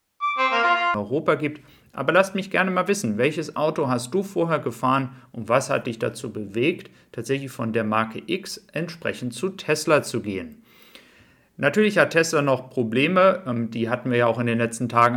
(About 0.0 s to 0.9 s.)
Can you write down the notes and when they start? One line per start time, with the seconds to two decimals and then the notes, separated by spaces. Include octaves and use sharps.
0.22 D6
0.38 C4
0.52 A#3
0.63 F4
0.76 F4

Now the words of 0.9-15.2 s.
Europa gibt. Aber lasst mich gerne mal wissen, welches Auto hast du vorher gefahren und was hat dich dazu bewegt, tatsächlich von der Marke X entsprechend zu Tesla zu gehen. Natürlich hat Tesla noch Probleme, ähm, die hatten wir ja auch in den letzten Tagen